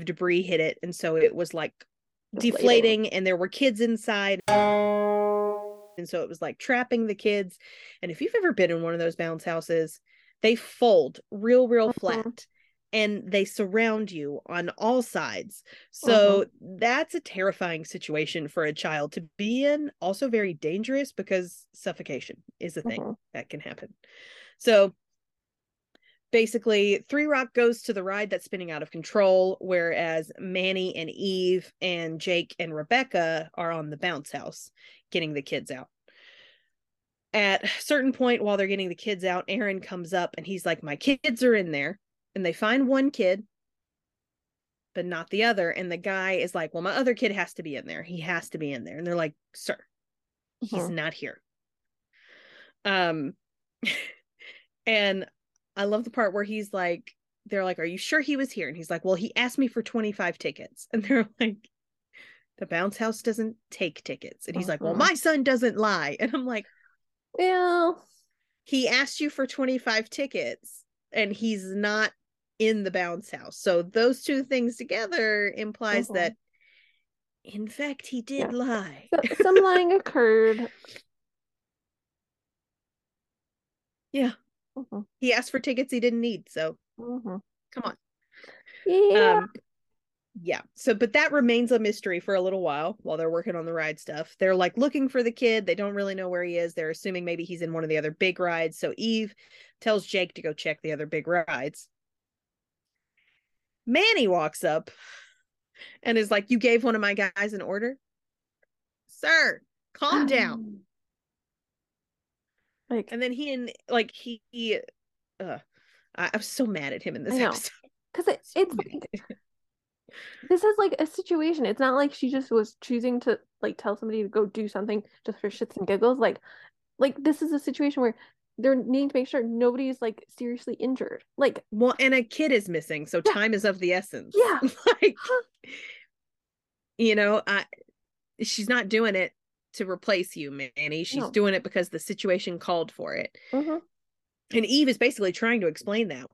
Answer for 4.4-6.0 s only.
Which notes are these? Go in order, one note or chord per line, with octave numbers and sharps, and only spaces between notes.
G#3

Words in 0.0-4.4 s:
debris hit it, and so it was like Deflating. and there were kids inside,